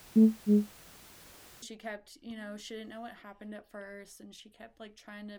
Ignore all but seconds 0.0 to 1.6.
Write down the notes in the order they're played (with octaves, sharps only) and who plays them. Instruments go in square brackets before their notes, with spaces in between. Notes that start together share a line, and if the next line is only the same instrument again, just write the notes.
[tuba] A3
G#3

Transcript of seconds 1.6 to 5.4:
oh. she kept, you know, she didn't know what happened at first and she kept like trying to